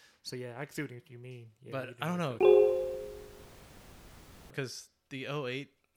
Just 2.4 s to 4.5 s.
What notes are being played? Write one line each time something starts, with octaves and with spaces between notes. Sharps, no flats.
F#4 G#4 C5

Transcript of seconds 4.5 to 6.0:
because the 08